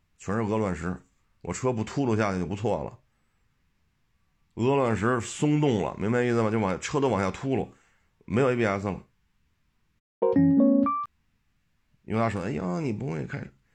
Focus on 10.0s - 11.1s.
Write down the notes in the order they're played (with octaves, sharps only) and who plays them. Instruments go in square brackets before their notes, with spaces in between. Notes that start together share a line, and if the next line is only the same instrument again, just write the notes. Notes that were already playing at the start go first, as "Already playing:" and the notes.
[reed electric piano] F#4 A#4 C5
[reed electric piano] F#2 E3 [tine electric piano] C#4
[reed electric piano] A3 B3 C#5
D6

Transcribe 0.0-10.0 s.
全是鹅卵石，我车不秃噜下去就不错了。鹅卵石松动了，明白意思吗？就往车都往下秃噜，没有 ABS 了。